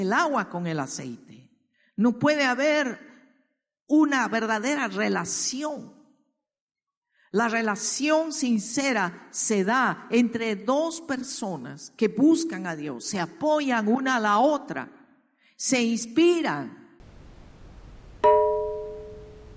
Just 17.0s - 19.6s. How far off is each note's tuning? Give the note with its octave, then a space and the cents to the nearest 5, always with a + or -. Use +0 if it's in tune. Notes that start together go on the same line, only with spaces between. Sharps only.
G#4 +45 D#5 -35 B5 -30